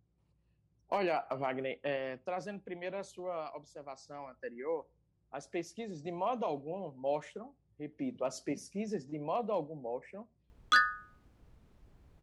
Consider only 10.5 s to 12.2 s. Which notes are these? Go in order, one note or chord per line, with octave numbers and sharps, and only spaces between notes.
D#6 F#6 G#6 A6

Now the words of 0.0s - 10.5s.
Olha, Wagner, é, trazendo primeiro a sua observação anterior, as pesquisas de modo algum mostram, repito, as pesquisas de modo algum mostram